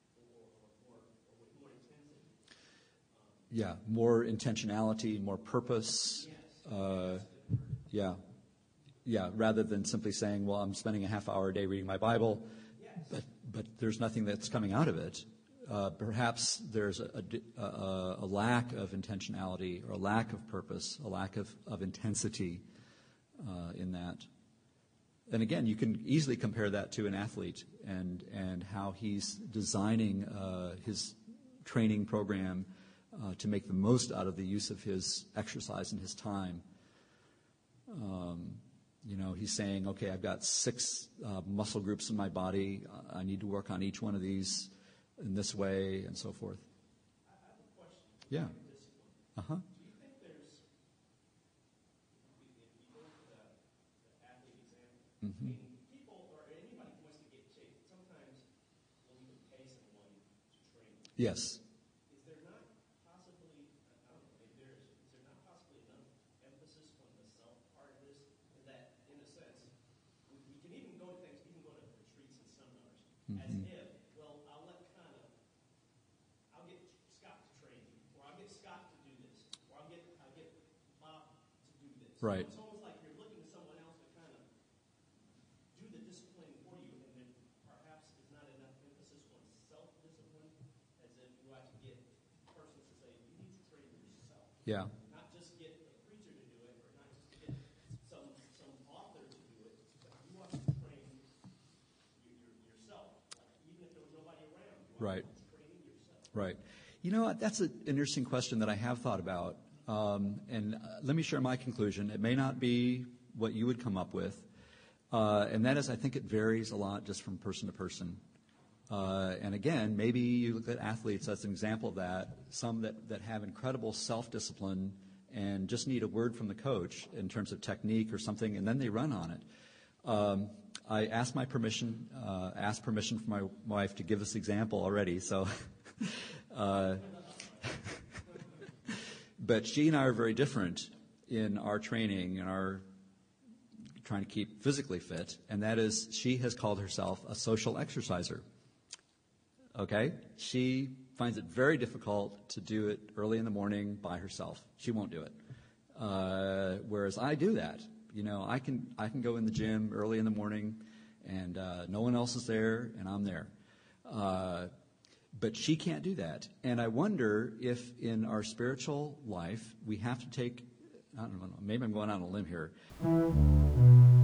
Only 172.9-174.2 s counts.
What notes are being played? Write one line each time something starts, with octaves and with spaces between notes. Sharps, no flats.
E3
D2
B2